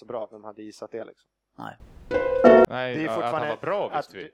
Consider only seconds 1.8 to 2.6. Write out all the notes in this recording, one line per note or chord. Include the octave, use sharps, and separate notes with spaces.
B4 C5
A#3 F#4 A4 B4 E5